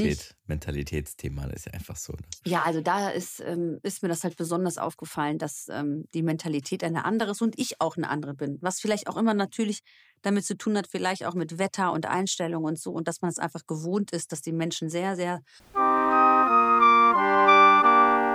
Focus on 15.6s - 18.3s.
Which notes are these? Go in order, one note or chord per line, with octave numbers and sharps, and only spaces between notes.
C4 D#4 G4 D6
D#6
A#3 F4 D#6
D6
G3 D4 G4 C6
D6
A#3 D4 G4 D6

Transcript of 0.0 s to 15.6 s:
Mentalität. Mentalitätsthema, das ist ja einfach so. Ne? Ja, also da ist, ähm, ist mir das halt besonders aufgefallen, dass ähm, die Mentalität eine andere ist und ich auch eine andere bin. Was vielleicht auch immer natürlich damit zu tun hat, vielleicht auch mit Wetter und Einstellung und so und dass man es einfach gewohnt ist, dass die Menschen sehr, sehr